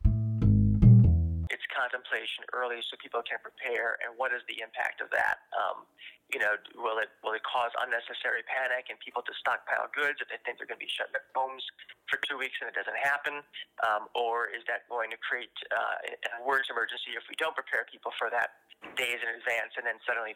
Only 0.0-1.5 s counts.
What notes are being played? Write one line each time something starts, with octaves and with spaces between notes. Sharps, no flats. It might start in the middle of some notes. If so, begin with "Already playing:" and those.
A2
G#1
A#2 G3
E2